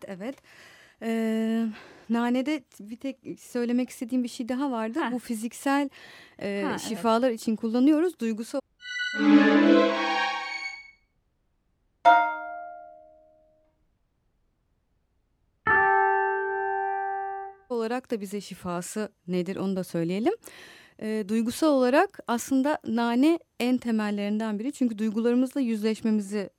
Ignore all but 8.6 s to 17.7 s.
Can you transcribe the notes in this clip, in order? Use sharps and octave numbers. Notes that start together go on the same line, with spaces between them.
F#6 B6
G#3 C#4 D4 G#4 A4
E4 B4 C5 E5
G5 G#5 A#5 C#6
C#7
D#4 F5
G4 A4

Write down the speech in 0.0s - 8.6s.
evet. Ee, nanede bir tek söylemek istediğim bir şey daha vardı. Ha. Bu fiziksel e, ha, şifalar evet. için kullanıyoruz. Duygusal